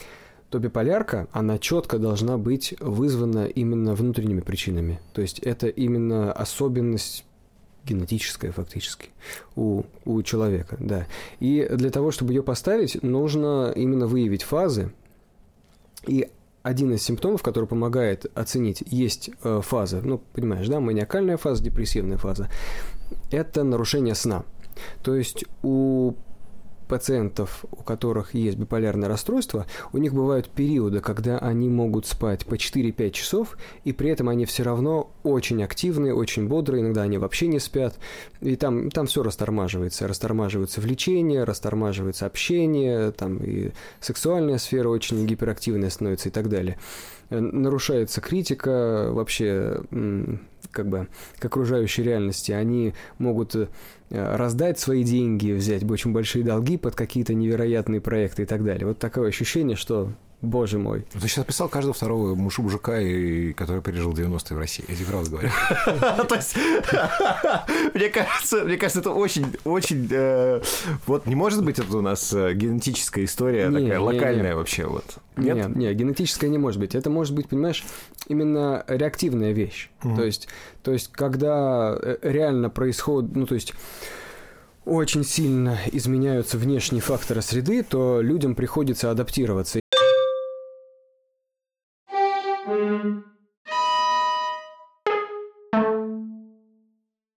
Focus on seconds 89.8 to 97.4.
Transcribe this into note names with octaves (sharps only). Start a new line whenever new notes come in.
C5 D6
G4
G#3
D#5 B5
G#4
A3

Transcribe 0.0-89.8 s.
то биполярка, она четко должна быть вызвана именно внутренними причинами. То есть это именно особенность генетическая фактически у, у человека, да. И для того, чтобы ее поставить, нужно именно выявить фазы. И один из симптомов, который помогает оценить, есть э, фаза, ну, понимаешь, да, маниакальная фаза, депрессивная фаза, это нарушение сна. То есть у пациентов, у которых есть биполярное расстройство, у них бывают периоды, когда они могут спать по 4-5 часов, и при этом они все равно очень активные, очень бодрые, иногда они вообще не спят, и там, там все растормаживается, растормаживается влечение, растормаживается общение, там и сексуальная сфера очень гиперактивная становится и так далее. Нарушается критика, вообще как бы к окружающей реальности, они могут э, раздать свои деньги, взять очень большие долги под какие-то невероятные проекты и так далее. Вот такое ощущение, что Боже мой. Ты сейчас описал каждого второго мужика, который пережил 90-е в России. Я тебе правда говорю. То есть, мне кажется, мне кажется, это очень, очень... Э, вот не может быть это у нас э, генетическая история такая локальная вообще вот. Нет? Не, генетическая не может быть. Это может быть, понимаешь, именно реактивная вещь. То есть, то есть, когда э, реально происходит, ну, то есть очень сильно изменяются внешние факторы среды, то людям приходится адаптироваться.